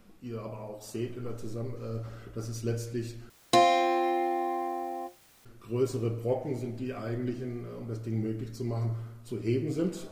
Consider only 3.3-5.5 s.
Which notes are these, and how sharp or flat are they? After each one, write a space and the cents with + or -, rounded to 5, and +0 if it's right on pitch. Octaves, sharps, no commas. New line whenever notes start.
C4 +5 F4 +0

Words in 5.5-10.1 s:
größere Brocken sind, die eigentlich, in, um das Ding möglich zu machen, zu heben sind.